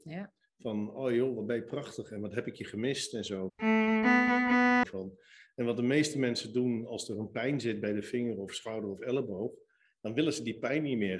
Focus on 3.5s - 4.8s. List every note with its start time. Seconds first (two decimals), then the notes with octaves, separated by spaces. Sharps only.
3.61 A3
4.04 B3
4.48 B3